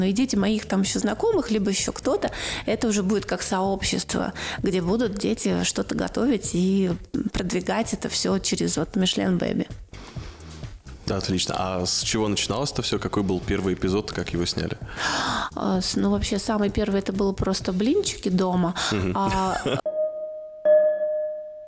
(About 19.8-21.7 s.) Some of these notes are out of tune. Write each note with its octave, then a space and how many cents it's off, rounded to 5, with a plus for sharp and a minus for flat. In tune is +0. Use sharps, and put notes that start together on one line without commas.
D#5 -10
D#5 -30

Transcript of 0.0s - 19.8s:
и дети моих там еще знакомых, либо еще кто-то. Это уже будет как сообщество, где будут дети что-то готовить и продвигать это все через вот Мишлен Член Бэби. Отлично. А с чего начиналось это все? Какой был первый эпизод, как его сняли? А, ну, вообще, самый первый это было просто блинчики дома. А,